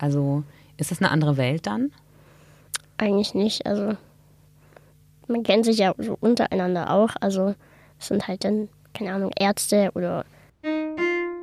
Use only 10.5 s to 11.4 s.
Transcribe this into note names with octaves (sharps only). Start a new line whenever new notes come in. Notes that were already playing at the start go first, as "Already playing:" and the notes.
D#4
F4